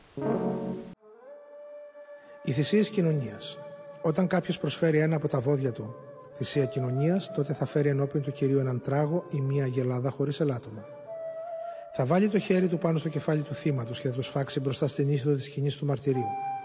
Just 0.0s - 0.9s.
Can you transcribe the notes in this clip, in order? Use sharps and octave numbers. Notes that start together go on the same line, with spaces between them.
C#3 F#3 A3 A#3 D#4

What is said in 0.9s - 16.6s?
Οι θυσίε κοινωνίας. Όταν κάποιος προσφέρει ένα από τα βόδια του θυσία κοινωνίας, τότε θα φέρει ενώπιον του κυρίου έναν τράγο ή μία γελάδα χωρίς ελάττωμα. Θα βάλει το χέρι του πάνω στο κεφάλι του θύματος και θα το σφάξει μπροστά στην είσοδο της σκηνής του μαρτυρίου.